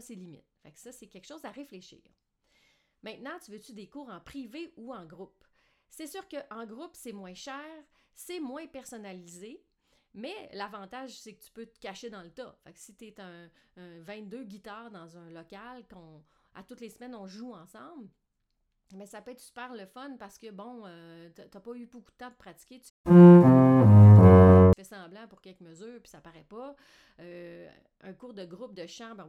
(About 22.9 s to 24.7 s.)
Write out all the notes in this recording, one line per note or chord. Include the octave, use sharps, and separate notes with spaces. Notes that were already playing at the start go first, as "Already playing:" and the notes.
F3
C3
G#2
F#2